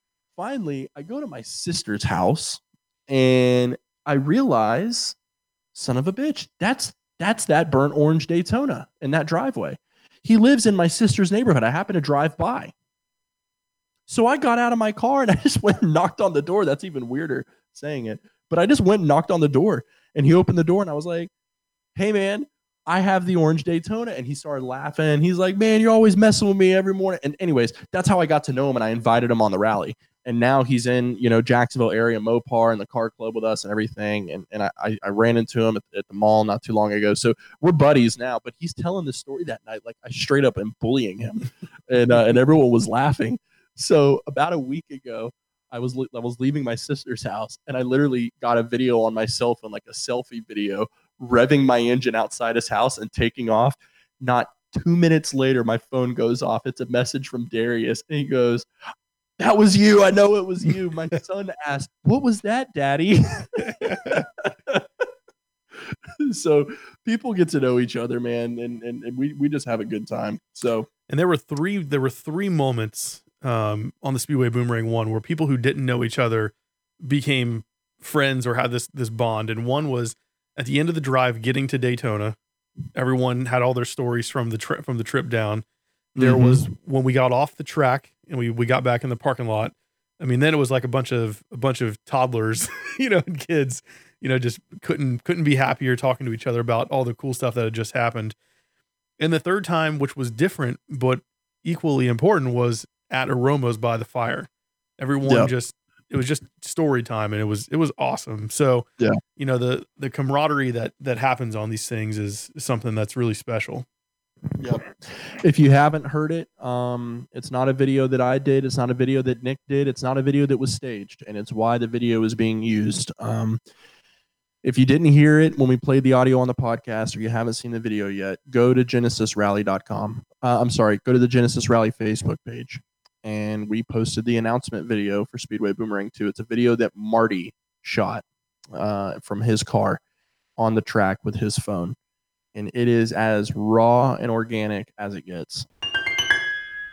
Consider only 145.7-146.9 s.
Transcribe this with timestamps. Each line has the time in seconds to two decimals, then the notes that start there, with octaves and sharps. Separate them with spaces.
145.82 F7
145.94 G6
146.06 C7
146.18 F#7
146.30 G#6